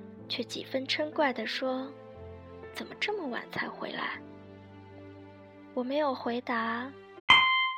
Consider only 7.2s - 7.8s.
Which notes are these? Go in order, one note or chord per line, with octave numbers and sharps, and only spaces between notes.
C6